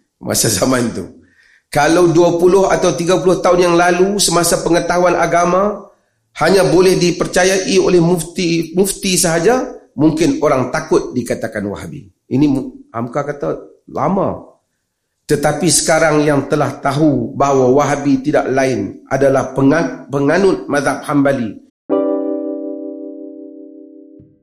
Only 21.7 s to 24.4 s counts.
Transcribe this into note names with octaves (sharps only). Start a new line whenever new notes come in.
C#4 D#4 G4 B4 D5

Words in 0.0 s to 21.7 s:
Masa zaman tu. Kalau 20 atau 30 tahun yang lalu semasa pengetahuan agama hanya boleh dipercayai oleh mufti mufti sahaja, mungkin orang takut dikatakan Wahabi. Ini Amka kata lama. Tetapi sekarang yang telah tahu bahawa Wahabi tidak lain adalah penganut mazhab Hambali